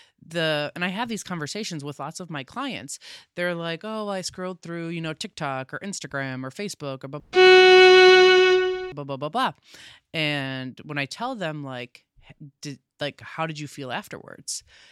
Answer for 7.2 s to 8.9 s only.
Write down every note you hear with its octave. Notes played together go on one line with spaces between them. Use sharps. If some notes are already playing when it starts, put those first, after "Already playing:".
F#4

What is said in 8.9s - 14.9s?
blah blah blah blah." And when I tell them like did like how did you feel afterwards?